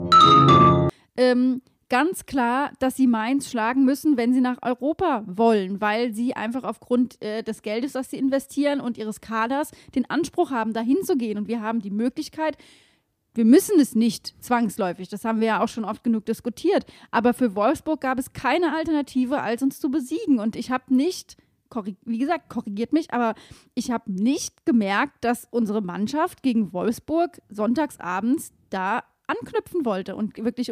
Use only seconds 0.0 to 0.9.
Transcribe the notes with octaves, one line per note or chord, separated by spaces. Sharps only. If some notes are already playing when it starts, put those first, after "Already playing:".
Already playing: F2
E6
C#3 E3 D#6
F2 D6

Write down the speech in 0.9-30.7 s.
ähm, ganz klar, dass sie Mainz schlagen müssen, wenn sie nach Europa wollen, weil sie einfach aufgrund äh, des Geldes, das sie investieren und ihres Kaders den Anspruch haben, dahin zu gehen. Und wir haben die Möglichkeit, wir müssen es nicht zwangsläufig, das haben wir ja auch schon oft genug diskutiert. Aber für Wolfsburg gab es keine Alternative, als uns zu besiegen. Und ich habe nicht, wie gesagt, korrigiert mich, aber ich habe nicht gemerkt, dass unsere Mannschaft gegen Wolfsburg sonntagsabends da anknüpfen wollte und wirklich